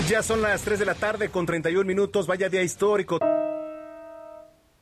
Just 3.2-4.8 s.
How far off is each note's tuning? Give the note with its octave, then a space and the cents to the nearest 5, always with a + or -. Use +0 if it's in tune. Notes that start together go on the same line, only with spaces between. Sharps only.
D#4 +0 E5 +0